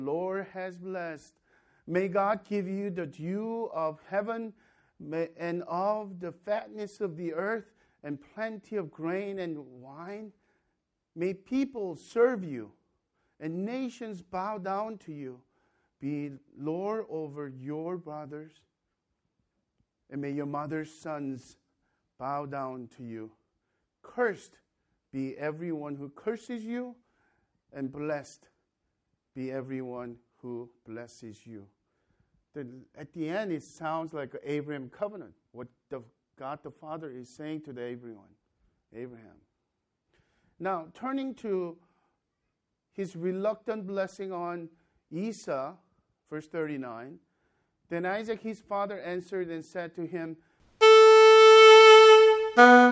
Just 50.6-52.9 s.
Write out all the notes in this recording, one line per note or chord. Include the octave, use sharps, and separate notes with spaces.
A4
B3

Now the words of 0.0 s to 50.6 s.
Lord has blessed. May God give you the dew of heaven and of the fatness of the earth and plenty of grain and wine. May people serve you and nations bow down to you. Be Lord over your brothers, and may your mother's sons bow down to you. Cursed be everyone who curses you, and blessed be everyone who blesses you. The, at the end, it sounds like Abraham covenant, what the, God the Father is saying to the Abraham. Abraham. Now, turning to his reluctant blessing on Esau, verse 39. Then Isaac his father answered and said to him,